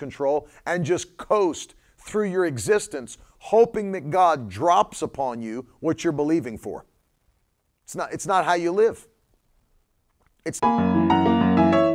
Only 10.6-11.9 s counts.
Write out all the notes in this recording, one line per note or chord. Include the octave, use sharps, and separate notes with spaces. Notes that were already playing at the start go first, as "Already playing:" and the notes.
A#3 G#5 B5
F#2
E3
F#2 F#5 A#5
A#3
F#2
E3 E5 G#5
C#5 E5